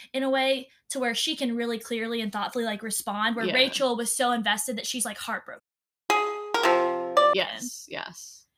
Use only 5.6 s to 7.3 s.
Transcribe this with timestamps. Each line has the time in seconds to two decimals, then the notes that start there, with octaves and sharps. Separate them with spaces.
6.10 G#4
6.54 A#4
6.63 C3 F3
7.17 D5